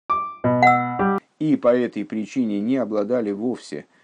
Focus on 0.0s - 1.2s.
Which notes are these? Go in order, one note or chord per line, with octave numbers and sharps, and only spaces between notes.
D6
B2
F#5 E6
G3 G4